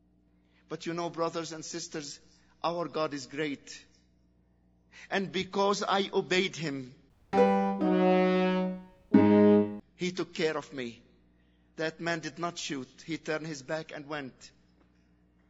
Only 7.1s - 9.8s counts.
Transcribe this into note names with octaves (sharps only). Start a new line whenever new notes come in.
G3 B4
F#3 D#4
G#2 G#3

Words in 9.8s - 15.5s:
he took care of me. That man did not shoot. He turned his back and went.